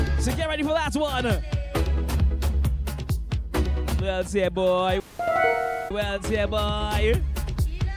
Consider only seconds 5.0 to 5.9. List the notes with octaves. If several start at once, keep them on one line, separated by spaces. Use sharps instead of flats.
F5
E5
F#5
A#4